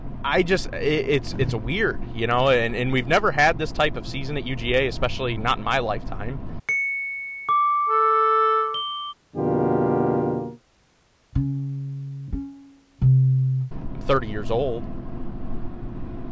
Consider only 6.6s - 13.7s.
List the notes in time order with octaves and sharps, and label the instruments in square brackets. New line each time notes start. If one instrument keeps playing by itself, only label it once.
[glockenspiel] C#7
D6
[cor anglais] A4
[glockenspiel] G7
[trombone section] F2 B2 D3 A#3 F4 G4
[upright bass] C#3
C#4
C3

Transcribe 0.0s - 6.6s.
just it's it's weird, you know, and, and we've never had this type of season at UGA, especially not in my lifetime.